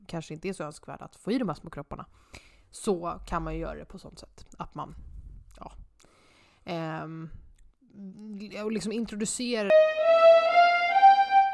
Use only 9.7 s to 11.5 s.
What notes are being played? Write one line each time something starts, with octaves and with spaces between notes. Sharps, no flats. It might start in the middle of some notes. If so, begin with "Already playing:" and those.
Already playing: D#5
E5
F5
G5